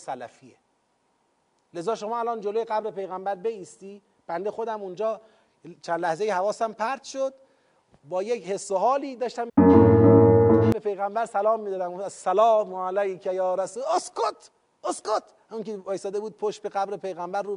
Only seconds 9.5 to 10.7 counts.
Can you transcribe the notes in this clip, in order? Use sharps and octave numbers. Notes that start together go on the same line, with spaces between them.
F#2
A2
F#2
A2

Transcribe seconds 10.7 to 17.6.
به پیغمبر سلام می‌دادم. سلام علیک یا رسول اسکت اسکت. اون که وایساده بود پشت به قبر پیغمبر رو